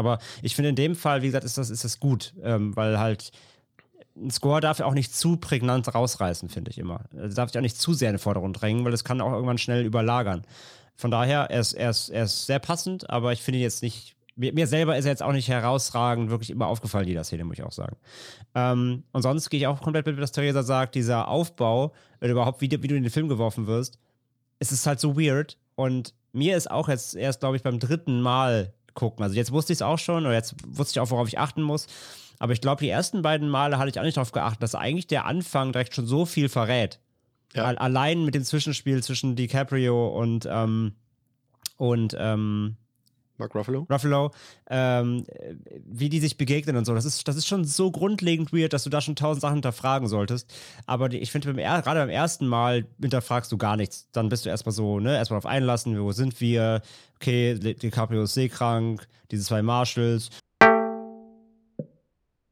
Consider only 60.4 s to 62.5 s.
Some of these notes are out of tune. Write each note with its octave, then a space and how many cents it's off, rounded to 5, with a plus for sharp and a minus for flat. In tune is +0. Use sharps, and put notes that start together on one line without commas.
A3 +25 G4 +0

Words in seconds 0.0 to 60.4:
Aber ich finde in dem Fall, wie gesagt, ist das, ist das gut, ähm, weil halt ein Score darf ja auch nicht zu prägnant rausreißen, finde ich immer. Er darf sich auch nicht zu sehr in den Vordergrund drängen, weil das kann auch irgendwann schnell überlagern. Von daher, er ist, er ist, er ist sehr passend, aber ich finde jetzt nicht, mir, mir selber ist er jetzt auch nicht herausragend, wirklich immer aufgefallen, jeder Szene, muss ich auch sagen. Ähm, und sonst gehe ich auch komplett mit, was Theresa sagt, dieser Aufbau, oder überhaupt, wie, wie du in den Film geworfen wirst, es ist halt so weird und mir ist auch jetzt erst, glaube ich, beim dritten Mal gucken. Also jetzt wusste ich es auch schon, oder jetzt wusste ich auch, worauf ich achten muss. Aber ich glaube, die ersten beiden Male hatte ich auch nicht darauf geachtet, dass eigentlich der Anfang direkt schon so viel verrät. Ja. Allein mit dem Zwischenspiel zwischen DiCaprio und, ähm, und ähm, Mark Ruffalo. Ruffalo, ähm, wie die sich begegnen und so. Das ist, das ist schon so grundlegend weird, dass du da schon tausend Sachen hinterfragen solltest. Aber die, ich finde, gerade beim ersten Mal hinterfragst du gar nichts. Dann bist du erstmal so, ne, erstmal auf einlassen, wo sind wir? Okay, DiCaprio ist seekrank, diese zwei Marshals.